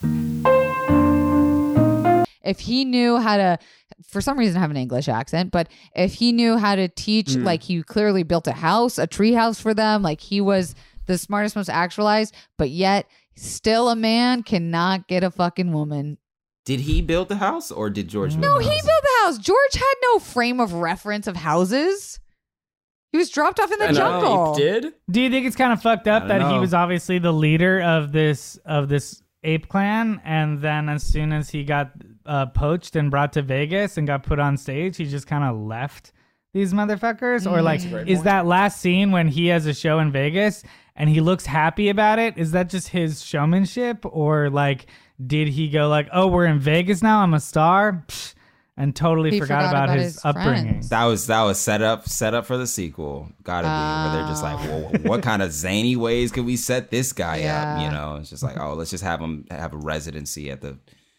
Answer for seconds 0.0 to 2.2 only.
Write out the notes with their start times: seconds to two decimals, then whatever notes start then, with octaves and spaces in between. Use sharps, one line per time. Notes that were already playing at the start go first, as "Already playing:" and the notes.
0.01 F2 D#3 A#3
0.45 C5
0.88 F2 D#3 A#3 D4
1.32 D4
1.75 A#2 A3 C4 D#4
2.05 F4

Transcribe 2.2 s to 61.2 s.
If he knew how to, for some reason, have an English accent, but if he knew how to teach, like he clearly built a house, a tree house for them, like he was the smartest, most actualized, but yet still a man cannot get a fucking woman. Did he build the house or did George? No, he built the house. George had no frame of reference of houses. He was dropped off in the And, uh, jungle. Ape did. Do you think it's kind of fucked up don't that he was obviously the leader of this of this ape clan, and then as soon as he got uh, poached and brought to Vegas and got put on stage, he just kind of left these motherfuckers? Or like, is that last scene when he has a show in Vegas and he looks happy about it? Is that just his showmanship, or like, did he go like, "Oh, we're in Vegas now. I'm a star," Psh, and totally forgot, forgot about, about his, his upbringing? friends. That was that was set up set up for the sequel. Gotta be. Where they're just like, well, what kind of zany ways could we set this guy Yeah. up? You know, it's just like, oh, let's just have him have a residency at the